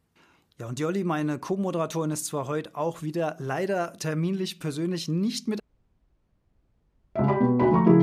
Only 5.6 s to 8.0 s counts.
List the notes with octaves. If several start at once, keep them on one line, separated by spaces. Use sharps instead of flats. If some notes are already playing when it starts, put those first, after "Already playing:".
C#2 E5
G4 D5 G5 B5
B2
D2 D#4 F#4 B5
F3 A3 A#5 C#6
C#3 F3 E4 G#4 A#4